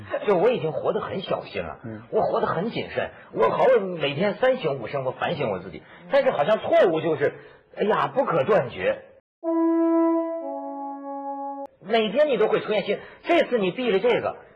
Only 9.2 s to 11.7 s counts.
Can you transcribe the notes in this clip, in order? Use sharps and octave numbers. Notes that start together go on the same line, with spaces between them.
E4
C#4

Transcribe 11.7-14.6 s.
每天你都会出现新。这次你避了这个，